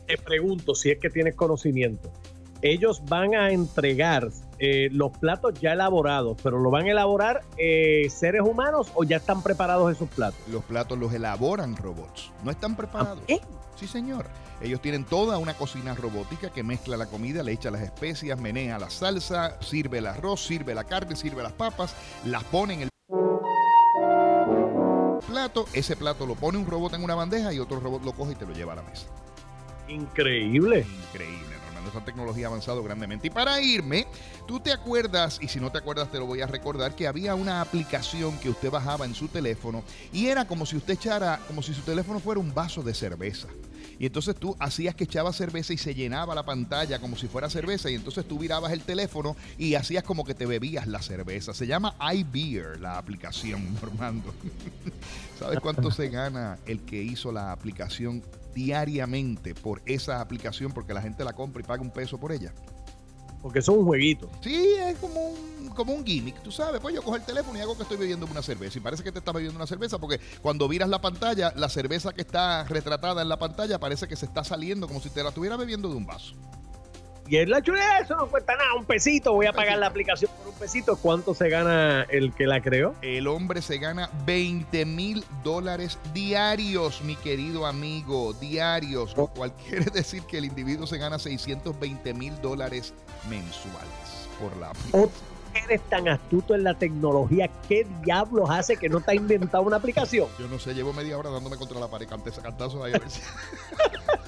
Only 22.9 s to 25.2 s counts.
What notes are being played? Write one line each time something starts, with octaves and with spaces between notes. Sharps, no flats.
E3 F#3 G3 F#4 G#4 A4
A#5
B1 E4 F#4 D5 F5
D#2 A2 F#4
F#3 B3 C4 D4 E4 A#4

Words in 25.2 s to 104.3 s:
plato, ese plato lo pone un robot en una bandeja y otro robot lo coge y te lo lleva a la mesa. Increíble. Increíble, Normando. Esa tecnología ha avanzado grandemente. Y para irme, tú te acuerdas, y si no te acuerdas te lo voy a recordar, que había una aplicación que usted bajaba en su teléfono y era como si usted echara, como si su teléfono fuera un vaso de cerveza. Y entonces tú hacías que echaba cerveza y se llenaba la pantalla como si fuera cerveza. Y entonces tú virabas el teléfono y hacías como que te bebías la cerveza. Se llama iBeer, la aplicación, Normando. ¿Sabes cuánto se gana el que hizo la aplicación diariamente por esa aplicación? Porque la gente la compra y paga un peso por ella. Porque son un jueguito. Sí, es como un, como un gimmick, tú sabes. Pues yo cojo el teléfono y hago que estoy bebiendo una cerveza. Y parece que te estás bebiendo una cerveza porque cuando viras la pantalla, la cerveza que está retratada en la pantalla parece que se está saliendo como si te la estuviera bebiendo de un vaso. Y es la chuleta, eso no cuesta nada, un pesito. Voy a pagar la aplicación ¿Cuánto se gana el que la creó? El hombre se gana 20 mil dólares diarios, mi querido amigo, diarios, lo cual quiere decir que el individuo se gana 620 mil dólares mensuales por la aplicación. ¿O eres tan astuto en la tecnología? ¿Qué diablos hace que no te ha inventado una aplicación? Yo no sé, llevo media hora dándome contra la pared, canté ahí a ver si...